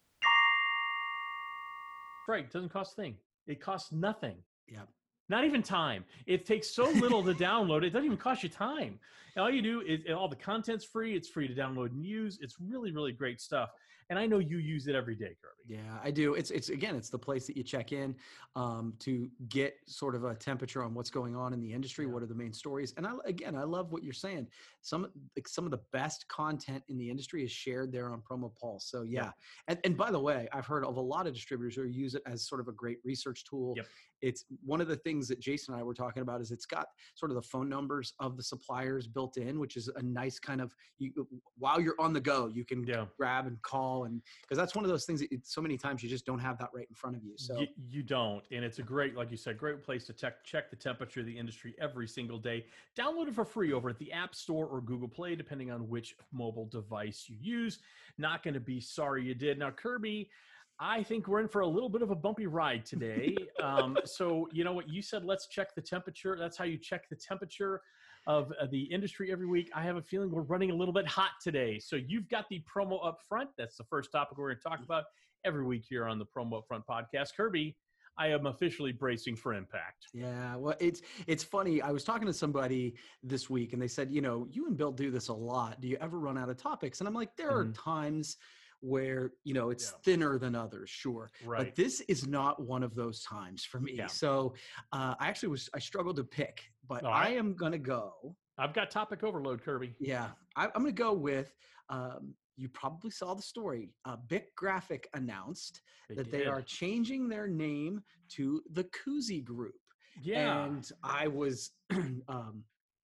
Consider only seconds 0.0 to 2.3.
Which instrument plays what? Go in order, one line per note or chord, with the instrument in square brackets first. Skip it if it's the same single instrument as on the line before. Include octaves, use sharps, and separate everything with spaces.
[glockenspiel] A#5 C#6 D6 A#6 C7 F7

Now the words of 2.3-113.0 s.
right. It doesn't cost a thing. It costs nothing. Yep. Not even time. It takes so little to download. It doesn't even cost you time. And all you do is all the content's free. It's free to download and use. It's really, really great stuff. And I know you use it every day, Kirby. Yeah, I do. It's it's again, it's the place that you check in um, to get sort of a temperature on what's going on in the industry. Yeah. What are the main stories? And I again, I love what you're saying. Some like some of the best content in the industry is shared there on Promo Pulse. So yeah, Yeah. and and by the way, I've heard of a lot of distributors who use it as sort of a great research tool. Yep. It's one of the things that Jason and I were talking about is it's got sort of the phone numbers of the suppliers built in, which is a nice kind of you while you're on the go, you can Yeah. grab and call and because that's one of those things that so many times you just don't have that right in front of you so You, you don't, and it's a great, like you said, great place to check check the temperature of the industry every single day. Download it for free over at the App Store or Google Play, depending on which mobile device you use. Not going to be sorry you did. Now, Kirby, I think we're in for a little bit of a bumpy ride today. um, so, you know what you said? Let's check the temperature. That's how you check the temperature of uh, the industry every week. I have a feeling we're running a little bit hot today. So, you've got the promo up front. That's the first topic we're going to talk about every week here on the Promo Up Front podcast. Kirby, I am officially bracing for impact. yeah well it's it's funny i was talking to somebody this week and they said you know you and bill do this a lot do you ever run out of topics and i'm like there Mhm. are times where you know it's Yeah. thinner than others sure Right. but this is not one of those times for me Yeah. so uh, i actually was i struggled to pick but i am gonna go I've got topic overload, Kirby. Yeah, I, I'm going to go with. Um, you probably saw the story. Uh, Bic Graphic announced that they are changing their name to the Koozie Group, Yeah. and I was, um,